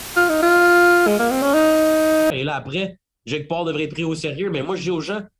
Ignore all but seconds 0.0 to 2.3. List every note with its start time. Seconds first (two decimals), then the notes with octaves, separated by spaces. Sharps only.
0.16 F4
0.29 D#4
0.42 F4
1.07 G#3
1.19 A#3
1.31 C4
1.42 C#4
1.54 D#4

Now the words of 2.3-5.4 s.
Et là, après, Jake Paul devrait être pris au sérieux. Mais moi, je dis aux gens,